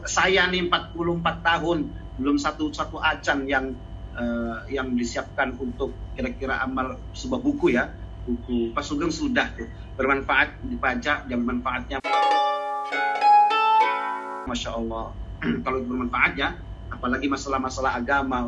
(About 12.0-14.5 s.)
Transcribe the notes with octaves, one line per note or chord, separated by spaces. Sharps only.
C#4 E4 G#4 E5
D5
C#5
D5
A3 C#4 G#4 F#5
F#5
G#5
A4
A3 C#4 F#4 B4